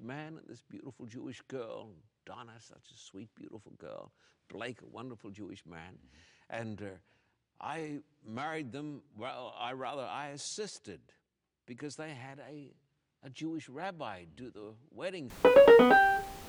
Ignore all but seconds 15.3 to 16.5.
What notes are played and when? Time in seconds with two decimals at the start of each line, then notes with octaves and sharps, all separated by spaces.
15.45 B4
15.56 C#5
15.68 A#4
15.79 B3
15.90 G4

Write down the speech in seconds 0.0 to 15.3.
man and this beautiful Jewish girl. Donna, such a sweet, beautiful girl. Blake, a wonderful Jewish man. And uh, I married them, well, I rather, I assisted because they had a, a Jewish rabbi do the wedding